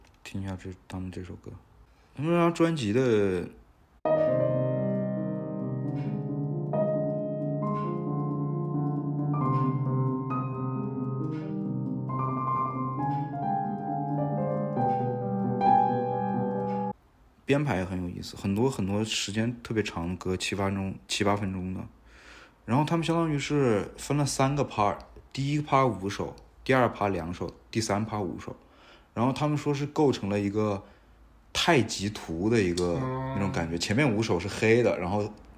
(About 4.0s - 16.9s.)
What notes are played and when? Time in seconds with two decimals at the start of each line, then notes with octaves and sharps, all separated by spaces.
4.05 D#3 D#5
4.16 D5
4.27 C3 C5
4.40 D5
4.49 C3
4.72 G3
4.95 G3
5.17 D#3
5.39 G3
5.61 C3
5.84 D3
6.06 G#3
6.29 D3
6.51 F3
6.73 G#3 D#5
6.95 D3
7.18 D3
7.40 D3
7.62 G#3 C6
7.84 F3
8.06 D3
8.30 D3
8.51 F3
8.74 D3
8.96 D3
9.18 D3
9.33 D6
9.41 C3 C6
9.64 C3
9.86 C3
10.08 C3
10.30 C3 D#6
10.53 C3
10.76 G#3
10.97 C3
11.20 D#3
11.41 G3
11.65 C3
11.86 C3
12.08 C3 C6
12.19 D6
12.28 C3 C6
12.37 D6
12.47 C6
12.54 C3 D6
12.66 C6
12.75 C3
12.98 D3 G#5
13.21 D3
13.33 F5
13.42 G#3 G5
13.65 G#3
13.80 G5
13.87 D3 F5
14.10 D3
14.18 D5
14.32 G#3
14.37 C5
14.47 D5
14.55 G#3
14.76 B2 G5
15.00 B2
15.21 G3
15.44 B2
15.61 G5
15.66 B2 G#5
15.89 B2
16.11 G3
16.34 B2
16.55 G3